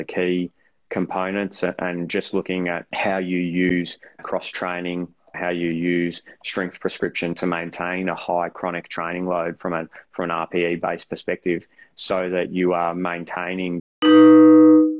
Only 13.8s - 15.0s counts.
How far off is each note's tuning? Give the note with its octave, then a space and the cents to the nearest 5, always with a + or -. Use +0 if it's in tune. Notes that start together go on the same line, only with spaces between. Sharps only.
D#4 +0 B4 -15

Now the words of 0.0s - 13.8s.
key components, and just looking at how you use cross training how you use strength prescription to maintain a high chronic training load from a from an RPE based perspective so that you are maintaining